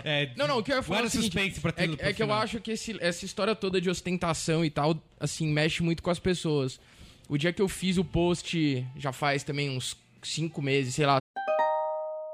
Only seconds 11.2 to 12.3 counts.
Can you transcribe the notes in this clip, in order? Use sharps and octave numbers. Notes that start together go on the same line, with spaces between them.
G5
D#5
A#5